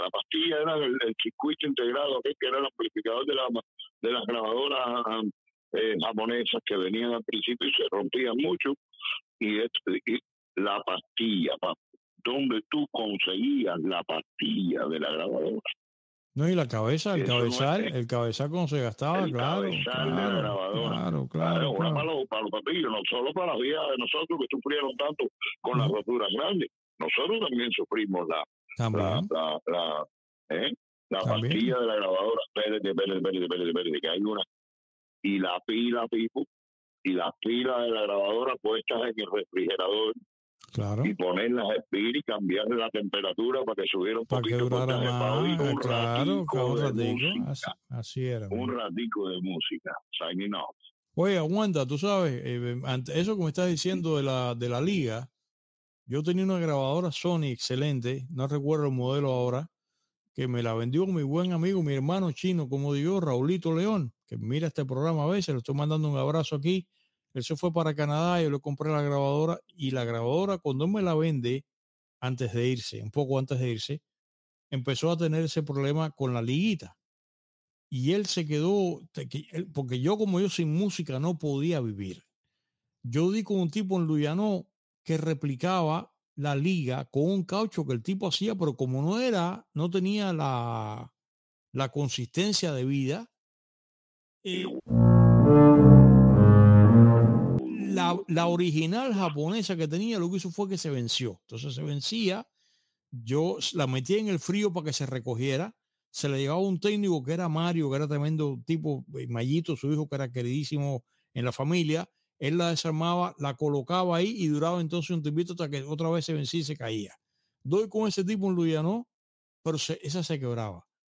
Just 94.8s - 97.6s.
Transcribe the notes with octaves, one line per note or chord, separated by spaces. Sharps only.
A#1
D3
C2
G#2
A#2
F1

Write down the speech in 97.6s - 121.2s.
la, la, original japonesa que tenía lo que hizo fue que se venció. Entonces se vencía, yo la metía en el frío para que se recogiera. Se le llevaba un técnico que era Mario, que era tremendo tipo, eh, Mayito, su hijo que era queridísimo en la familia. Él la desarmaba, la colocaba ahí y duraba entonces un tiempito hasta que otra vez se vencía y se caía. Doy con ese tipo en Luyano, pero esa se quebraba.